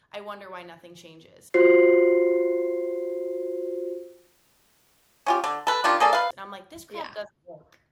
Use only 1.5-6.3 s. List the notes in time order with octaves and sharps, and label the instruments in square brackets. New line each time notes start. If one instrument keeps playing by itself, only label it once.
[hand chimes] F4 F#4 C5 C7
[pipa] C#4 F4 G4
D3
A4 B4
D#3 D4 F4 G4
A#3 G#4 A4 D5
B4 F5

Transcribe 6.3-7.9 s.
And I'm like, this crap Yeah. doesn't work.